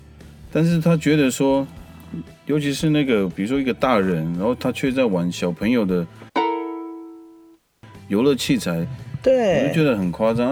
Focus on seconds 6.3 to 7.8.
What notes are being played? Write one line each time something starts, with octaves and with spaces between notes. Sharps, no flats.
E4 A4 A#4 F#5 A#5